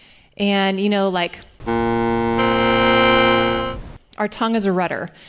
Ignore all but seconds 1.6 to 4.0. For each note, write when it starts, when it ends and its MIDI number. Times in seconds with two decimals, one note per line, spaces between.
1.67 3.87 46
2.38 3.72 60